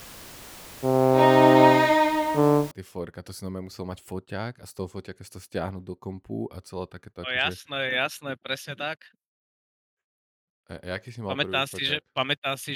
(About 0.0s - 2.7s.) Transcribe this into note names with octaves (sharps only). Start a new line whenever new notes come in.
C3
D#4
D3